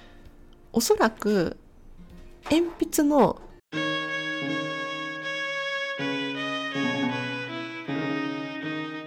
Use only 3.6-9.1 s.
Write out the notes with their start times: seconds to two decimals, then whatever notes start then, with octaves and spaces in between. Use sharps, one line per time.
3.73 D#3 C#5
4.11 C#5
4.42 C#3
4.48 D#3 C#5
5.23 C#5
5.99 C#3 B4
6.36 D#5
6.74 C#3 C#5
6.83 B2
6.93 C#3
7.02 B2
7.12 B4
7.50 E4
7.87 C#3 D#4
7.95 D#3
8.01 C#3
8.63 D#3 D#4